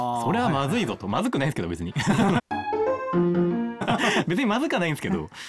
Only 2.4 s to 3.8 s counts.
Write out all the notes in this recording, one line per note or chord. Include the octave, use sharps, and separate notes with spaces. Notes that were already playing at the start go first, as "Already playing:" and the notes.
G#5
A4
C5
F3
F3
A#3